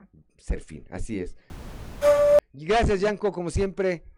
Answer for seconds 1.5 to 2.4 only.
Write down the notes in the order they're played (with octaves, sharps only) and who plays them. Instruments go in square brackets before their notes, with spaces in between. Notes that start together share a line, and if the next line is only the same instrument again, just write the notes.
[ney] D5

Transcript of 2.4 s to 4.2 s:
Gracias, Yanko, como siempre.